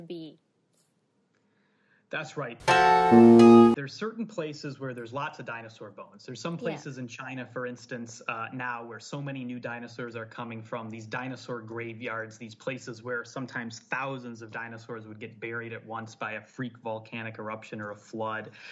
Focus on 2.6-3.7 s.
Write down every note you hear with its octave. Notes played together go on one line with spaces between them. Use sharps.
F3 F#4 A4
A#2
G#4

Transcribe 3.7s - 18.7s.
There's certain places where there's lots of dinosaur bones. There's some places yeah. in China, for instance, uh, now where so many new dinosaurs are coming from. These dinosaur graveyards, these places where sometimes thousands of dinosaurs would get buried at once by a freak volcanic eruption or a flood.